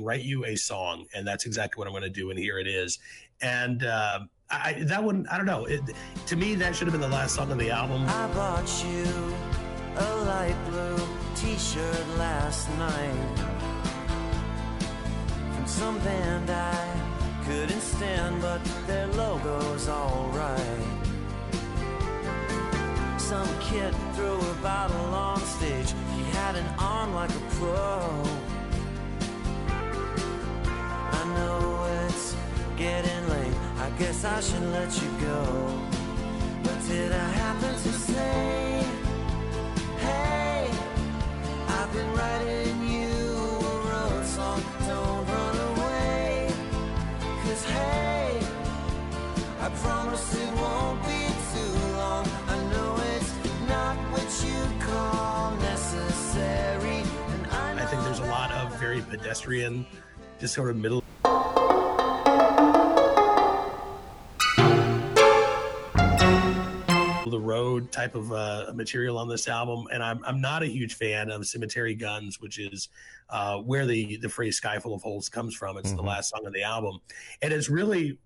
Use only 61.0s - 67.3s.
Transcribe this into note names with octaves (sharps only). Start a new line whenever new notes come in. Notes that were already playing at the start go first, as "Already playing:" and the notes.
C4
C5
F#4
C4
C#4
E5
D4
E4
C#5
G#4
G4
D#6 E6 F#6 B6 C#7 D#7
A#2 D3 F4 G4
A4 C5 C#5 G#5 D6 F6
G#1 F#2 F5
G#1 F#3 F#4 E6 A#6 E7
F3 C6 E7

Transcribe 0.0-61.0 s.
write you a song, and that's exactly what I'm going to do. And here it is. And uh, I, that one, I don't know. It, to me, that should have been the last song on the album. I bought you a light blue T-shirt last night from some band I couldn't stand, but their logo's alright. Some kid threw a bottle on stage. Had an arm like a pro. I know it's getting late. I guess I should let you go. But did I happen to say, Hey, I've been writing you a road song. Don't run away. Cause hey, I promise it won't be I, I think there's a lot of very pedestrian, just sort of middle